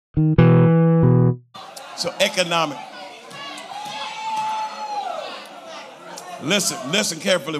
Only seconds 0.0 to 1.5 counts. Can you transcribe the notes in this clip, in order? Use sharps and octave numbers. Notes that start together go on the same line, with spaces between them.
D#3
B2 E3
B2